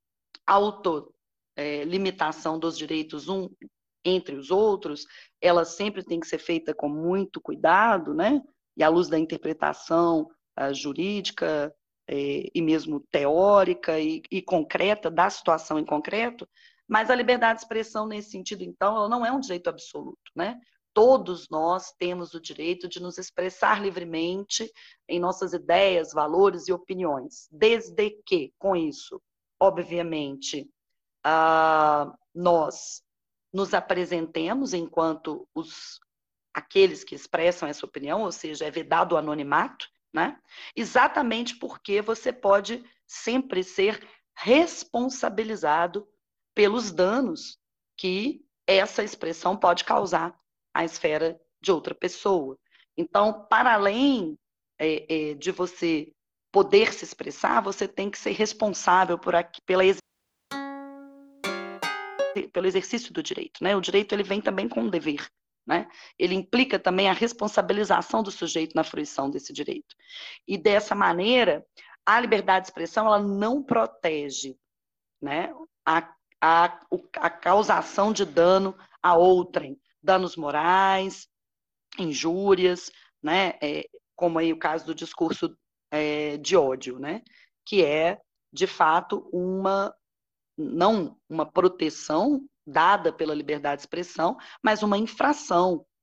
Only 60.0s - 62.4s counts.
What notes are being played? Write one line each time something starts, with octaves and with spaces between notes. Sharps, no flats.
C#4
G3 F4 C#5 D5 F5
G4 G#4 F#5 A#5
C#5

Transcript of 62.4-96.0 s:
pelo exercício do direito. Né? O direito ele vem também com um dever. Né? Ele implica também a responsabilização do sujeito na fruição desse direito. E dessa maneira, a liberdade de expressão ela não protege né, a, a, a causação de dano a outrem, danos morais, injúrias, né, é, como aí o caso do discurso é, de ódio, né, que é, de fato, uma, não uma proteção dada pela liberdade de expressão, mas uma infração